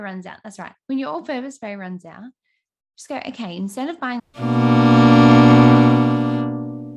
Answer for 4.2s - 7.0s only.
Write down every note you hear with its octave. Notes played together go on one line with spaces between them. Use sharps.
B2 A#3 D4